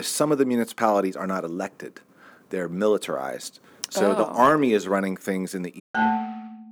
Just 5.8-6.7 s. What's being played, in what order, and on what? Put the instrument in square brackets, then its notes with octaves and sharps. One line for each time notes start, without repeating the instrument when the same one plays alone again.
[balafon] A3 A#3 A5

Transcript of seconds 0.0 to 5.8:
is some of the municipalities are not elected; they're militarized. So oh. the army is running things in the